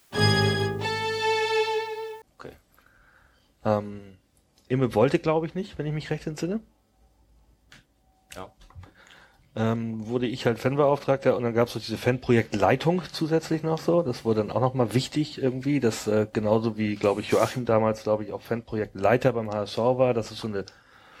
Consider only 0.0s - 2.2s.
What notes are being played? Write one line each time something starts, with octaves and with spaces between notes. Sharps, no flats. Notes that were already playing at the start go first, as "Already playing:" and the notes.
G#1 A2 G4 G#4 G#6
A4